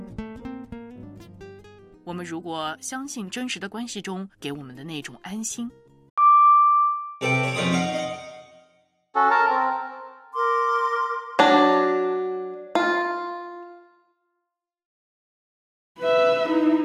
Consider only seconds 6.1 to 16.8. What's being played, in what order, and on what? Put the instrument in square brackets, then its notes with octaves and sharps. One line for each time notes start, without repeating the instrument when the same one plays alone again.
[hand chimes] D6
[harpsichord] C3 A4 B4 G5
C#5 D6
F2 C#3 D#4 F4 B5 D#6
D#4 D#5 F5 F#5
D#5 F#5
[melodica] C#4 F#4 A4
A#4 A5 A#5
C4
[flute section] A#4 C6 D6
[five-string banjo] F#3 D4
F4
[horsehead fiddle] B4 E5
D#4 E4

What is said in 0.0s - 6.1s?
我们如果相信真实的关系中给我们的那种安心，